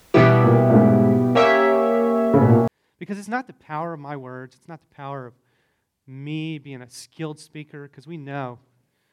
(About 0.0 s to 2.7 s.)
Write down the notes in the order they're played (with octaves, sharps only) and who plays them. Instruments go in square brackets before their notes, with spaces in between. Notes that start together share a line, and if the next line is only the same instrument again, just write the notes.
[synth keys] B2 G3 B3 E4 G4 [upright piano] E3
[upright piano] A#2
A#2
G#2
[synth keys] A#3 C#4 G4 C#5 E5
[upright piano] C#3
B2
A#2